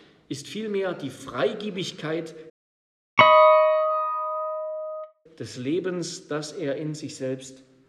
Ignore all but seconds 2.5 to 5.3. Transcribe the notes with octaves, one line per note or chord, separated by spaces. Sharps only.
D#5 B5 C#6